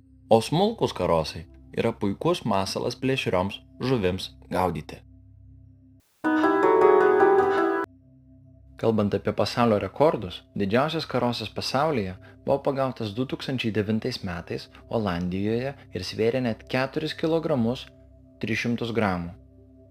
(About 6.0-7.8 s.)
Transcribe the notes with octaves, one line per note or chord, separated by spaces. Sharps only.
B3 D#4
E4 G4
F#3 A4
F#3 G#4
B3 G#4
E4 G4
B3 G4
E4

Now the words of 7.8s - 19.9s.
Kalbant apie pasaulio rekordus, didžiausias karosas pasaulyje buvo pagautas 2009 metais Olandijoje ir svėrė net 4 kg 300 g.